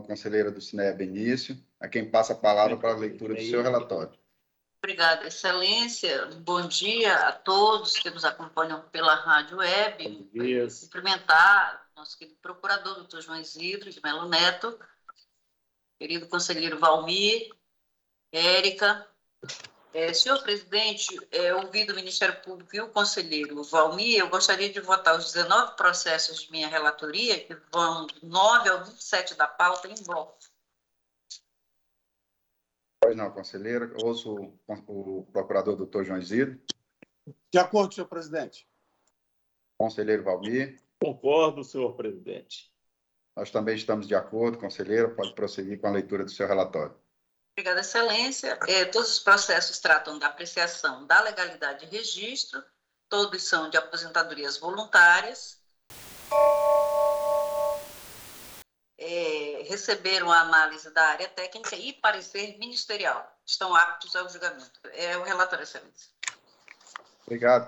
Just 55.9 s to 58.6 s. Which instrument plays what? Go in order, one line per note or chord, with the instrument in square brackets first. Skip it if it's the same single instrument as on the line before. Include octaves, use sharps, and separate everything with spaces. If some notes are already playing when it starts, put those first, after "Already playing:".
[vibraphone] D5 D#5 A5 C#6